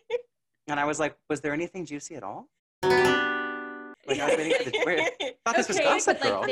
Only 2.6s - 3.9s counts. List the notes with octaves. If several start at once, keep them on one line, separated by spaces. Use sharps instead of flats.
F#3
B3
G4
D4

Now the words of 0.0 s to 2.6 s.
And I was like, was there anything juicy at all?